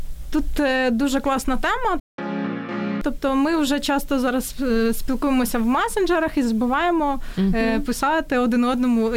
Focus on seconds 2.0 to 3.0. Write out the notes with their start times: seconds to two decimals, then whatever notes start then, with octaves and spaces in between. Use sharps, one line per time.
2.18 F3 G#3 C#4
2.44 A#2
2.69 F3 G#3 C#4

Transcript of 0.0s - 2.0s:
Тут е, дуже класна тема.